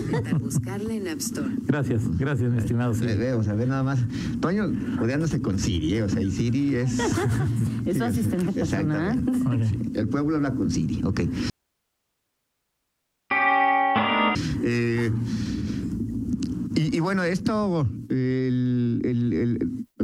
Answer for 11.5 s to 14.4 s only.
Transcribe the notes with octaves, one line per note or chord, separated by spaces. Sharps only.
C#4 G4
A3 B3 D4 D#4 A#4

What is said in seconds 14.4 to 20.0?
Eh, y, y bueno, esto, el, el- el-